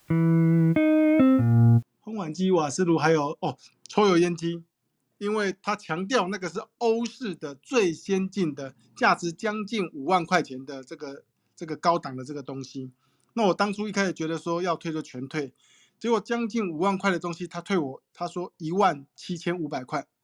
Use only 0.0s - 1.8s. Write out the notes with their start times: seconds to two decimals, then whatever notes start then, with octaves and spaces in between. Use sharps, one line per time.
0.10 E3
0.76 D#4
1.19 C4
1.39 A#2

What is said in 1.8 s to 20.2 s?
烘碗机、瓦斯炉，还有哦抽油烟机。因为他强调那个是欧式的最先进的，价值将近五万块钱的这个这个高档的这个东西，那我当初一开始觉得说要退就全退，结果将近五万块的东西他退我，他说一万七千五百块，